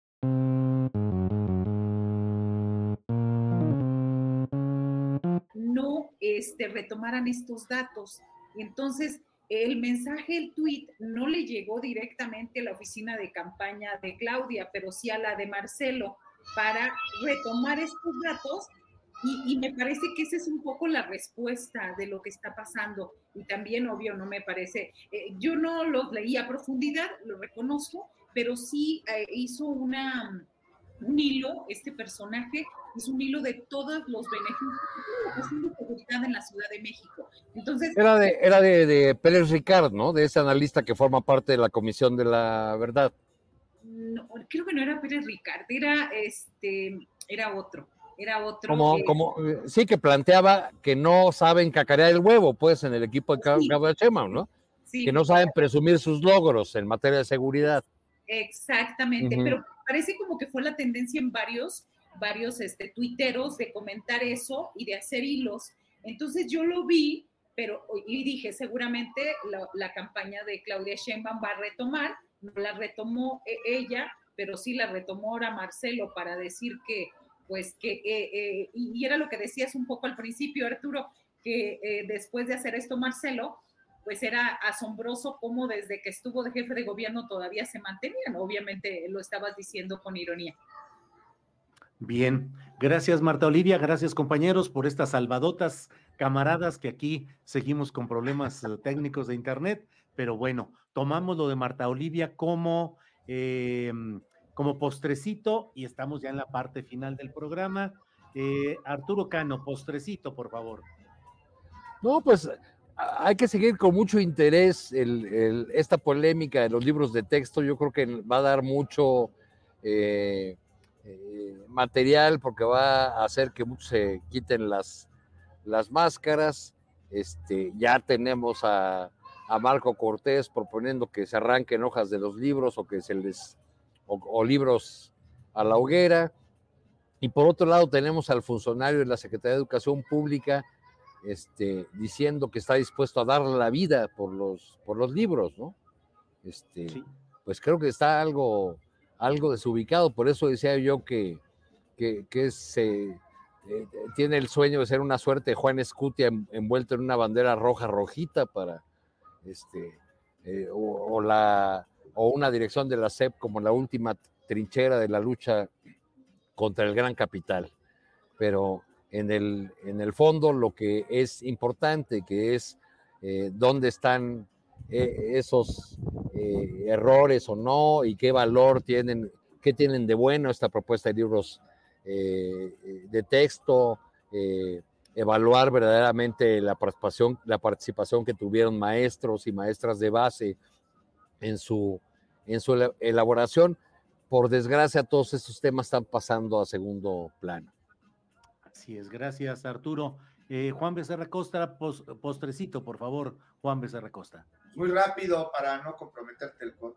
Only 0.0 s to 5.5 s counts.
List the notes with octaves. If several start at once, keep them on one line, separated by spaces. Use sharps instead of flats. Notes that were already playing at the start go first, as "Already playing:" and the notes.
C3
G#2
F#2
G#2
F#2
G#2
A#2
F3
D#3
C#3
C3
C#3
F3